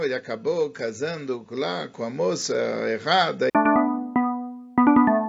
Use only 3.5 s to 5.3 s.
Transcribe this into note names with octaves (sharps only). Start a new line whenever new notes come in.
A3 D4
A3 D4
B3
B3
B3
D4
B3
A3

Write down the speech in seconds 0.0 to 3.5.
ele acabou casando lá com a moça errada